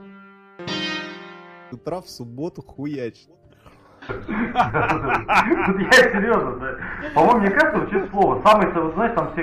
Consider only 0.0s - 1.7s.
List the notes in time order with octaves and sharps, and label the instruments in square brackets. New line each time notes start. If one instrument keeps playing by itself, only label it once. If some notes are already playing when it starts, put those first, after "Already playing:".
Already playing: [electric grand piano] G3
F3
[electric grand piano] G3 [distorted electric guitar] D#4